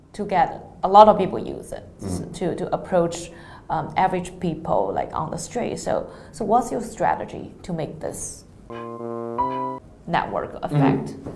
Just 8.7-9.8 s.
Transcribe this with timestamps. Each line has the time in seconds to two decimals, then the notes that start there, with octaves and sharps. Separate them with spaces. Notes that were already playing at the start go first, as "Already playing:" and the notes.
Already playing: A#2 C6
8.99 A#2
9.38 C3 B5